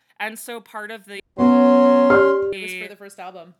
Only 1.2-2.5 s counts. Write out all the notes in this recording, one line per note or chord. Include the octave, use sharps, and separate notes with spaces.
F#3 B3 C#4 C6
G4 D5 F6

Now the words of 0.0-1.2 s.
And so part of the